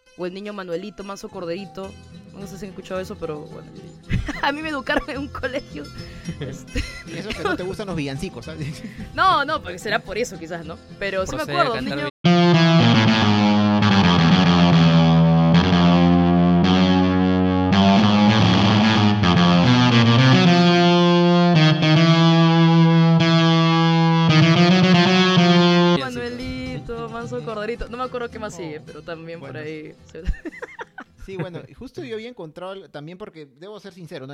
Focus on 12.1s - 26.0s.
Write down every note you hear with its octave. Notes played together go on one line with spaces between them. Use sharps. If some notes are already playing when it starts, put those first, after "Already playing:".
F3
E3
A#2
A2
A2
G#2
G#2
G2
F2
E2
F#2
F2
E2
F2
F#2
F2
F#2
G2
A2
G#2
A2
F2
F#2
G2
G#2
A2
G#2
F2
F2
B2
A#2
A#2
C3
F#3
F3
D#3
D#3
E3
E3
D#3
E3
F3
F#3
F#3
F3
F#3
F3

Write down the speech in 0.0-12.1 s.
o el niño Manuelito, Manso Corderito, no sé si han escuchado eso, pero bueno, a mí me educaron en un colegio. este, Y eso que no te gustan los villancicos, ¿sabes? No, no, porque será por eso quizás, ¿no? Pero sí me acuerdo, niño.